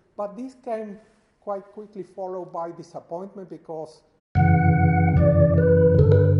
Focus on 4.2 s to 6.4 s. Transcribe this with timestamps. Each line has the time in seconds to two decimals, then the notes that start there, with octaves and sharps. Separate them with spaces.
4.35 F#2 C#3 E3 F#5
5.17 F#2 C#3 E3 D5
5.58 B4
5.99 G2 D3 A4
6.12 B4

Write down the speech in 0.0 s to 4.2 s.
But this came quite quickly followed by disappointment because,